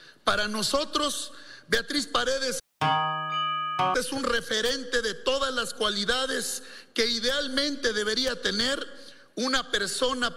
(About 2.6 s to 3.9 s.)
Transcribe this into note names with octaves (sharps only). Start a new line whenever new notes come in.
D#3 D#6 G#6 D7 F#7
D#6 G#6 D7 F#7
F#3 D6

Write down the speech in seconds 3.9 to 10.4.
es un referente de todas las cualidades que idealmente debería tener una persona